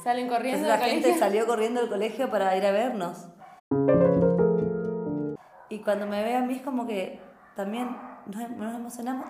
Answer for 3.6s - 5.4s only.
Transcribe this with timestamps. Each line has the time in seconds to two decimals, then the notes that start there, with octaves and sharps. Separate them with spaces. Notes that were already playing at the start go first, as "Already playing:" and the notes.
3.71 C#3
3.88 C5 D5
3.94 F3
4.01 C5
4.05 B4 C#5
4.16 F3
4.22 A#4 C5
4.38 A3 G#4 A#4
4.61 F3
4.83 A3
5.06 D3